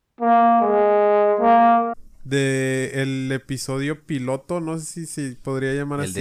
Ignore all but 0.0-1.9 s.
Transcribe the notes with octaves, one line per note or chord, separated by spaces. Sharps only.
A#3
G#3
A#3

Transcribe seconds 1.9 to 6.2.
de el episodio piloto, no sé si se podría llamar El así.